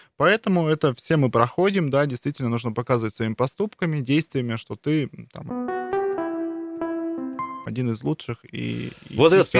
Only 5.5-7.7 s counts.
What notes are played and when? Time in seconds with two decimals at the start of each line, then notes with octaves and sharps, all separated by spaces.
5.51 B3
5.68 F#4
5.93 G4
6.18 E4
6.82 E4
7.18 C4
7.39 C6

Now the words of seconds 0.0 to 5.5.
Поэтому это все мы проходим, да, действительно нужно показывать своими поступками, действиями, что ты там